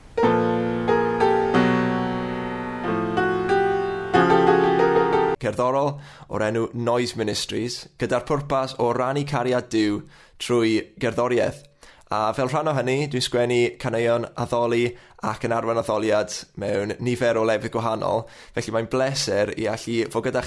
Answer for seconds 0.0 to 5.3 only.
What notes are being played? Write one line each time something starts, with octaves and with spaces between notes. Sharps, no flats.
A#4
A#2 F3 A4 B4
G#4 A#4
G4 A4
B2 F#3
A2 F3
F#4
G4
C#3 F3 F#4 G#4
G4 A4
F#4 G#4
G4
G#4 A#4
G#4 A#4
G4 A4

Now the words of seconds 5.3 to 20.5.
cerddorol o'r enw Noise Ministries, gyda'r pwrpas o rannu cariad diw trwy gerddoriaeth. A fel rhan o hynny, dwi'n sgwennu caneuon addoli ac yn arwain addoliad mewn nifer o lefydd gwahanol, felly mae'n bleser i allu fod gyda